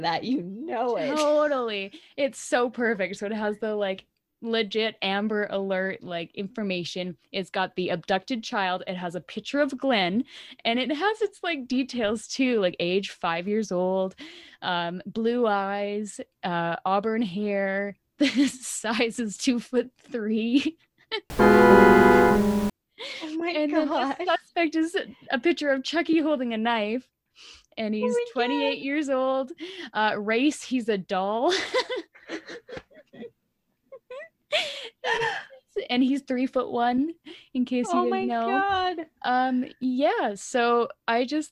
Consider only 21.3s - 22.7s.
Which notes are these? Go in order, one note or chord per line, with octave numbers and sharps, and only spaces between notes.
B2 G#3 B3 F4 G#4 B4
G3
G#3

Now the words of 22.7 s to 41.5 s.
Oh my and then god. the suspect is a picture of Chucky holding a knife. And he's my 28 years old. Uh, race, he's a doll. and he's three foot one, in case you Oh didn't my know. god. Um, yeah, so I just